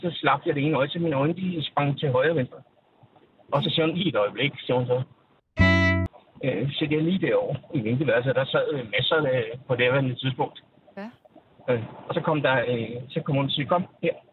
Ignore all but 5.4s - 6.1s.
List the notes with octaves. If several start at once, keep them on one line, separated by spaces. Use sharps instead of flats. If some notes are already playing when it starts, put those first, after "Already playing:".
F#2 F#3 C#4 E4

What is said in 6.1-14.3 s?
øh, så jeg lige derovre i venteværelset, der sad øh, masser af, på det her tidspunkt. Ja. Øh, og så kom der, øh, så kom hun og sige, kom her,